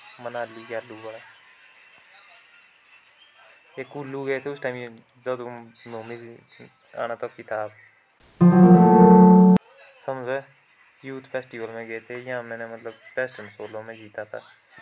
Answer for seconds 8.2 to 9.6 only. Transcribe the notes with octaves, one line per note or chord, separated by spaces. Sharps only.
F3
F#3
A#3
A3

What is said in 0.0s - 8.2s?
मनाली का आलू बड़ा ये कुल्लू गए थे उस टाइम ये जब मम्मी से आना तो किताब